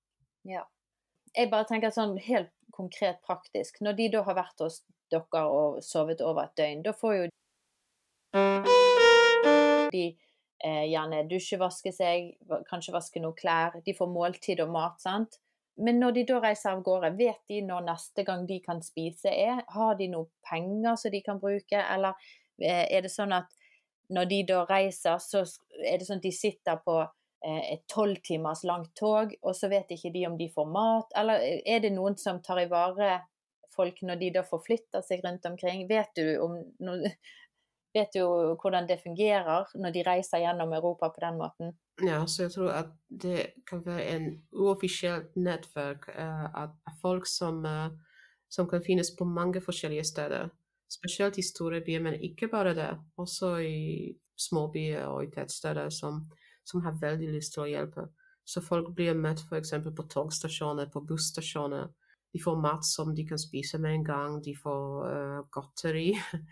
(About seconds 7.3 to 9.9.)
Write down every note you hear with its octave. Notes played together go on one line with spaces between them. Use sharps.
G3
B4
A#4
D4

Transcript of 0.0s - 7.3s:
Ja. Jeg bare tenker sånn helt konkret praktisk. Når de da har vært hos dere og sovet over et døgn, da får jo